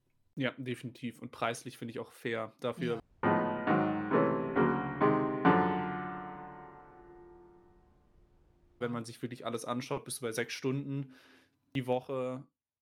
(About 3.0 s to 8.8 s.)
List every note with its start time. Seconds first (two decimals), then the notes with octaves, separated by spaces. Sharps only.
3.23 A2 F3 G#3 B3 D#4
3.67 G#2 D#3 F#3
4.11 C3 E3 A3 C#4
4.56 D2 C#3 F#3 A#3
5.01 C3 D#3 G#3
5.45 F#2 D3 F3